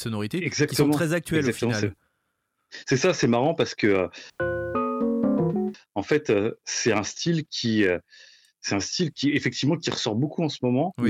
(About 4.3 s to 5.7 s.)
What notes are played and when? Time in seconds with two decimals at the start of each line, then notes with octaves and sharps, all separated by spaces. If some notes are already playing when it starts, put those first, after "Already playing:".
4.40 D#2 A2 F4 C5 F#6
4.74 B3 A4 C#5 D#6
5.01 A#3 C#4 A#4 C#5
5.23 G#3 B3 C#4 C5 D5
5.38 G2 E3 F4 A#4 B4
5.53 G#3 F#4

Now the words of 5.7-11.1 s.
en fait, euh, c'est un style qui, euh, c'est un style qui effectivement qui ressort beaucoup en ce moment, Oui.